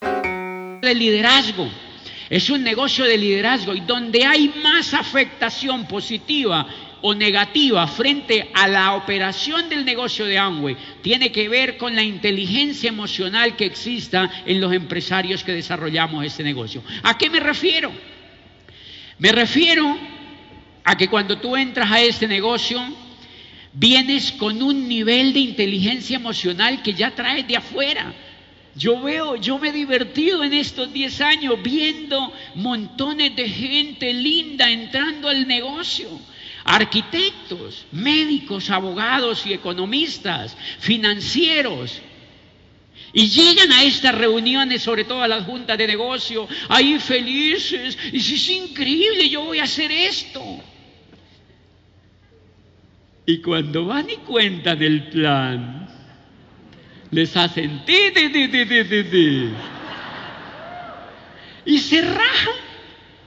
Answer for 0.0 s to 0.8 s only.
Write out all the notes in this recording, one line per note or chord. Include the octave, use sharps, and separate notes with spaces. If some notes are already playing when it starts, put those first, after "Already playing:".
G#3 C4 C#4 F#4 G4
F#3 C#7 D7